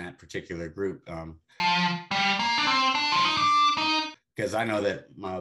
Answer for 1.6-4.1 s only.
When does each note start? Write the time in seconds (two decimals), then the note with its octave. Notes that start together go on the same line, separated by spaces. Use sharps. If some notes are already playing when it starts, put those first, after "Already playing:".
Already playing: F3
2.11 G3
2.39 A#3
2.58 D4
2.67 C4
2.95 D4
3.12 F4
3.25 D#4
3.37 D4
3.78 D#4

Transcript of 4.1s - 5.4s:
because I know that my